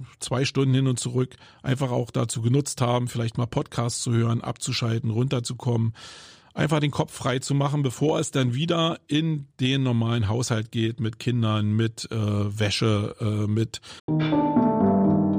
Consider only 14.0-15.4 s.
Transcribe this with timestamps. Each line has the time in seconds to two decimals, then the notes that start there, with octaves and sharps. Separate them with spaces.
14.08 D#3
14.32 D4
14.56 A3
14.80 G2
15.04 D#3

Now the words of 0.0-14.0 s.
zwei Stunden hin und zurück einfach auch dazu genutzt haben, vielleicht mal Podcasts zu hören, abzuschalten, runterzukommen, einfach den Kopf frei zu machen, bevor es dann wieder in den normalen Haushalt geht mit Kindern, mit äh, Wäsche, äh, mit